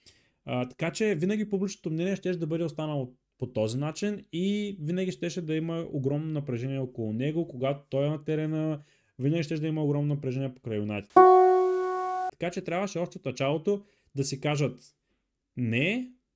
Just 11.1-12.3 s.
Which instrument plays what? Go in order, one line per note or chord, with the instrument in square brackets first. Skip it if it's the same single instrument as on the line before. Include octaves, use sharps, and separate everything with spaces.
[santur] F#4